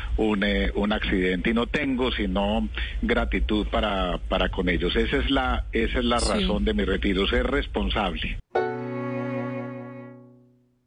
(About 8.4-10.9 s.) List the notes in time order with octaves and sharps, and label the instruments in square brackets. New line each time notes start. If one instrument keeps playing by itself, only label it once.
[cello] B2 C#4 [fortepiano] F#4 A4 F#5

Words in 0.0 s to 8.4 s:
un, un y no tengo sino gratitud para, para con ellos. Esa es la, esa es la Sí. razón de mi retiro, ser responsable.